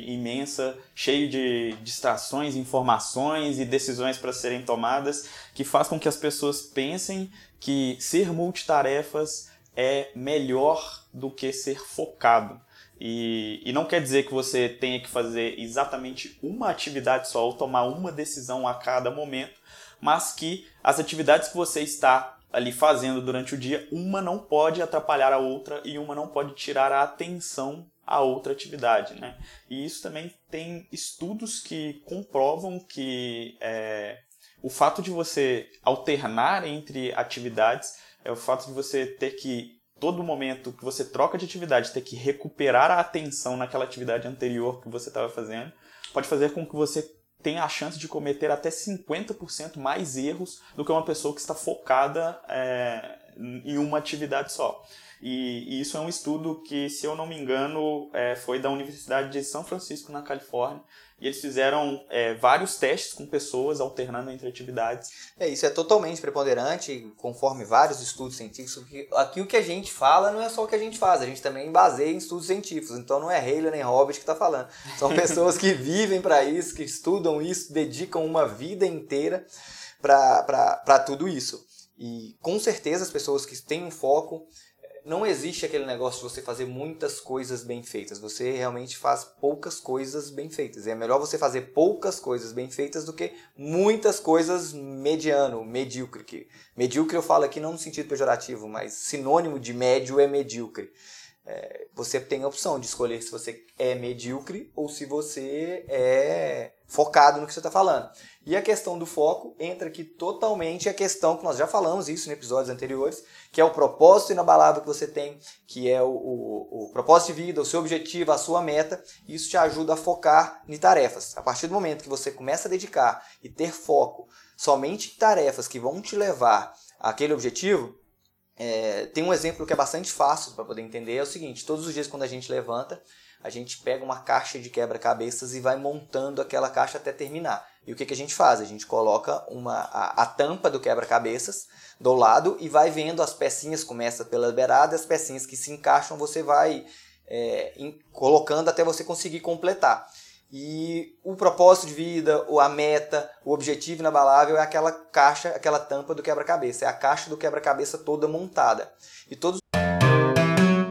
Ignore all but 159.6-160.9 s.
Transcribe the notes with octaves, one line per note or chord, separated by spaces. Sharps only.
F2
C3 D#3
E3
F#3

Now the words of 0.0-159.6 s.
imensa, cheio de distrações, informações e decisões para serem tomadas, que faz com que as pessoas pensem que ser multitarefas é melhor do que ser focado. E, e, não quer dizer que você tenha que fazer exatamente uma atividade só ou tomar uma decisão a cada momento, mas que as atividades que você está ali fazendo durante o dia, uma não pode atrapalhar a outra e uma não pode tirar a atenção a outra atividade, né? E isso também tem estudos que comprovam que é, o fato de você alternar entre atividades é o fato de você ter que todo momento que você troca de atividade ter que recuperar a atenção naquela atividade anterior que você estava fazendo pode fazer com que você tenha a chance de cometer até 50% mais erros do que uma pessoa que está focada é, em uma atividade só. E, e, isso é um estudo que, se eu não me engano, é, foi da Universidade de São Francisco, na Califórnia. E eles fizeram é, vários testes com pessoas alternando entre atividades. É, isso é totalmente preponderante, conforme vários estudos científicos. Aqui o que a gente fala não é só o que a gente faz, a gente também baseia em estudos científicos. Então não é Haley nem Robert que está falando. São pessoas que vivem para isso, que estudam isso, dedicam uma vida inteira para tudo isso. E com certeza as pessoas que têm um foco não existe aquele negócio de você fazer muitas coisas bem feitas. Você realmente faz poucas coisas bem feitas. E é melhor você fazer poucas coisas bem feitas do que muitas coisas mediano, medíocre. Medíocre eu falo aqui não no sentido pejorativo, mas sinônimo de médio é medíocre. É, você tem a opção de escolher se você é medíocre ou se você é focado no que você está falando. E a questão do foco entra aqui totalmente a questão que nós já falamos isso em episódios anteriores, que é o propósito inabalável que você tem, que é o, o, o propósito de vida, o seu objetivo, a sua meta. Isso te ajuda a focar em tarefas. A partir do momento que você começa a dedicar e ter foco somente em tarefas que vão te levar àquele objetivo, é, tem um exemplo que é bastante fácil para poder entender, é o seguinte, todos os dias quando a gente levanta, a gente pega uma caixa de quebra-cabeças e vai montando aquela caixa até terminar. E o que, que a gente faz? A gente coloca uma, a, a tampa do quebra-cabeças do lado e vai vendo as pecinhas, começa pela beirada, as pecinhas que se encaixam você vai é, em, colocando até você conseguir completar. E o propósito de vida, a meta, o objetivo inabalável é aquela caixa, aquela tampa do quebra-cabeça. É a caixa do quebra-cabeça toda montada. E todos